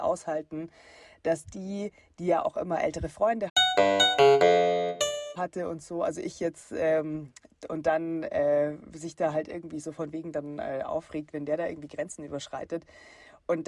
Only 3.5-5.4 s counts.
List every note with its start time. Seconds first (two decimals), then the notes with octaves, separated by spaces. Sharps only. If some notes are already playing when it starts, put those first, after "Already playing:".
3.57 F#5
3.78 G2
4.00 F#5
4.19 C#3
4.41 F2
5.01 D5